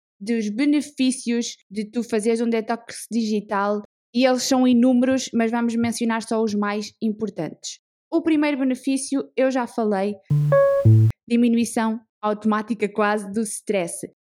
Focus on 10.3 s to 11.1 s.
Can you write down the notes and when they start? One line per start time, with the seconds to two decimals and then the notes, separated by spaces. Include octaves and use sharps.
10.31 D3
10.52 C#5
10.85 A2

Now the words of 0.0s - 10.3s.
dos benefícios de tu fazeres um detox digital e eles são inúmeros, mas vamos mencionar só os mais importantes. O primeiro benefício eu já falei,